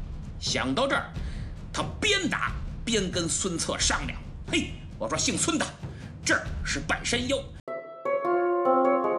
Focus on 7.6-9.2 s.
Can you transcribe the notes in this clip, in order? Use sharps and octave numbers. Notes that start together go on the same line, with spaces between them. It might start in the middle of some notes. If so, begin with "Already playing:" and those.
E5
C#5
F4
C4
C#5
G#3